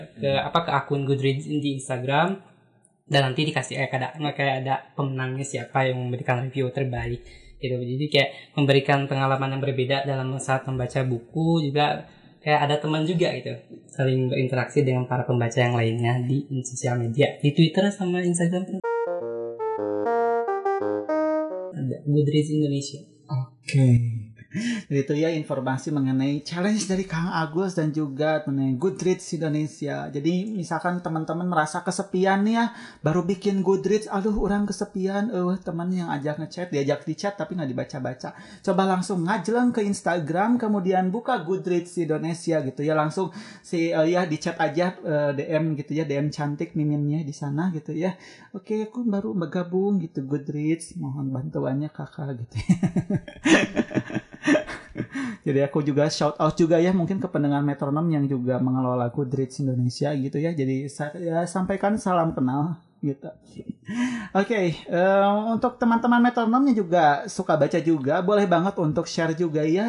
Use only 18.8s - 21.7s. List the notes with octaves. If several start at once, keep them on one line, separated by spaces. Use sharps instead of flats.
A#4
F3
A#2
A4
G#2
A#3
G4
G4
G#2
D#4
F#3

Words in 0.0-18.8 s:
ke apa ke akun Goodreads di Instagram. Dan nanti dikasih kayak ada kayak ada pemenangnya siapa yang memberikan review terbaik gitu. Jadi kayak memberikan pengalaman yang berbeda dalam saat membaca buku juga kayak ada teman juga gitu saling berinteraksi dengan para pembaca yang lainnya di sosial media di Twitter sama Instagram pun